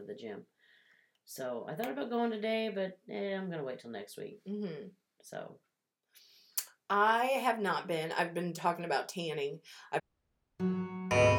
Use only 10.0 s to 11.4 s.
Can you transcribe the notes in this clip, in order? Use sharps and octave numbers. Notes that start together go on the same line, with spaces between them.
F#3
D2 G#2 B2 C4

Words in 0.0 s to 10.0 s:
the gym. So I thought about going today, but eh, I'm gonna wait till next week. Mm-hmm. So I have not been. I've been talking about tanning. I've